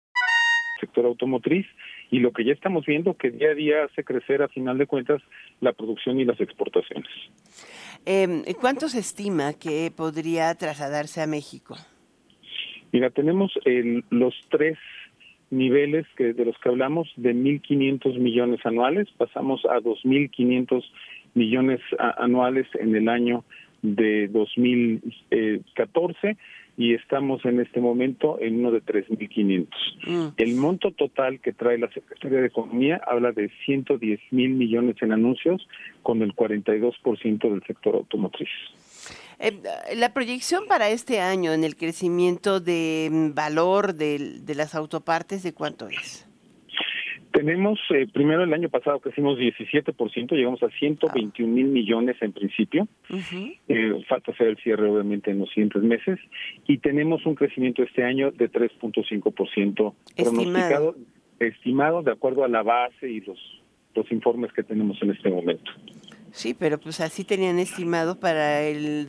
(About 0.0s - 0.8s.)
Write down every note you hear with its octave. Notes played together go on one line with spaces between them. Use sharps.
B5
F#5
A#5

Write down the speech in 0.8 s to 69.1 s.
sector automotriz, y lo que ya estamos viendo que día a día hace crecer a final de cuentas la producción y las exportaciones. Eh, ¿Cuánto se estima que podría trasladarse a México? Mira, tenemos el, los tres niveles que de los que hablamos de 1.500 millones anuales, pasamos a 2.500 millones anuales en el año de 2014 y estamos en este momento en uno de 3.500. Mm. El monto total que trae la Secretaría de Economía habla de 110 mil millones en anuncios con el 42% del sector automotriz. Eh, la proyección para este año en el crecimiento de mm, valor de, de las autopartes, ¿de cuánto es? Tenemos, eh, primero el año pasado crecimos 17%, llegamos a 121 mil millones en principio. eh, falta hacer el cierre obviamente en los siguientes meses. Y tenemos un crecimiento este año de 3.5% pronosticado, estimado de acuerdo a la base y los, los informes que tenemos en este momento. Sí, pero pues así tenían estimado para el